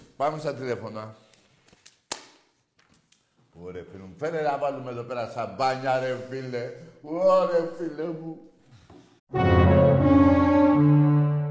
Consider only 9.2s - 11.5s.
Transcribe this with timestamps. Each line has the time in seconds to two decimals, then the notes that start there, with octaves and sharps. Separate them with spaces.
9.34 F2 G#2 C#3 F#4
9.65 A3 C#5
10.00 C#4 D4
10.77 D3